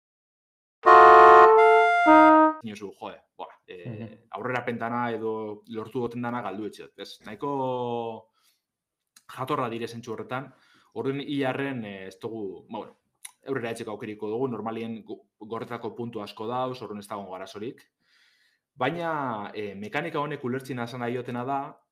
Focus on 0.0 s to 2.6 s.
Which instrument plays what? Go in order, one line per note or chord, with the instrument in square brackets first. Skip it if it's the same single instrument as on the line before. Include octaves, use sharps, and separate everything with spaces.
[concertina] F4 F#4 D#5 [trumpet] A4
[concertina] F5
[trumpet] D#4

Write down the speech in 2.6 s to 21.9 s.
dinosu, jode, boa, e, aurrera pentana edo lortu goten dana galdu etxe. Ez, nahiko jatorra dire zentsu horretan, horren hilarren eh, ez dugu, ba, bueno, eurrera etxeko aukeriko dugu, normalien gorretako puntu asko dauz, horren ez dago garazorik. Baina e, mekanika honek ulertzen asan aiotena da,